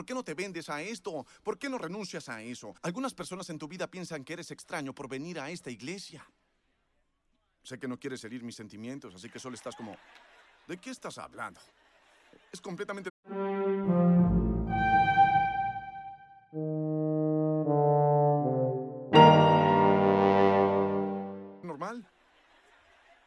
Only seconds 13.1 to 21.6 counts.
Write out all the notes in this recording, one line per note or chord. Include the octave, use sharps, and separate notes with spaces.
G3
F3
A1
G5
D#3
D3
C3
G2 D#3 A#3 A#5